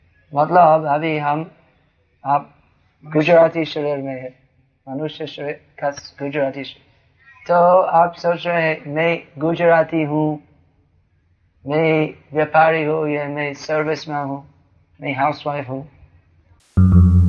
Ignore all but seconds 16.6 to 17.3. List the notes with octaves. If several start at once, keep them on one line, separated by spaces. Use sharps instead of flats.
F#2
F2